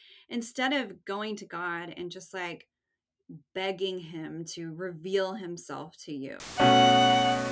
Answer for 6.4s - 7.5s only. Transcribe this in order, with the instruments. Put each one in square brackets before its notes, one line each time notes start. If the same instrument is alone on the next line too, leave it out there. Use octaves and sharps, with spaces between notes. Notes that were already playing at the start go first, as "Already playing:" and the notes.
[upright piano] B2 A3 C#4 [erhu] F#5